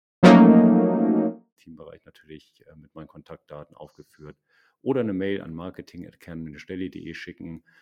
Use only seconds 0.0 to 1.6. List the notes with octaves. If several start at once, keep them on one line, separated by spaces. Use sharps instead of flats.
F3 F#3 A3 A#3 C#4 D#4